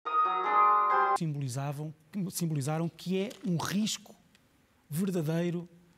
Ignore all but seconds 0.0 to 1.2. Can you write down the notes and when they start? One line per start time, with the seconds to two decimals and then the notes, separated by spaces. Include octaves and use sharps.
0.05 A#4 D#6
0.25 F#3
0.44 G#3 D4
0.90 G3 C5 G#5 C6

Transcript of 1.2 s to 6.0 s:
simbolizavam, simbolizaram, que é um risco verdadeiro